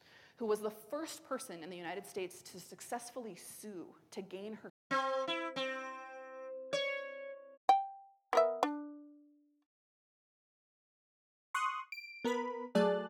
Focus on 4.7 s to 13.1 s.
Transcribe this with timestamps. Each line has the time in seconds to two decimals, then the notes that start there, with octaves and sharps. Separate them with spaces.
4.91 C4
5.28 E4
5.56 C4
6.73 C#5
7.69 G5
8.33 B3 A#4 E5
8.63 D4
11.54 C6 C#6 D#6 F#6
11.92 D7
12.24 B3 A#4 B4 B5
12.75 F#3 A3 G#4 D5 A5 F#6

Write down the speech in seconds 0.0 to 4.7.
who was the first person in the United States to successfully sue to gain her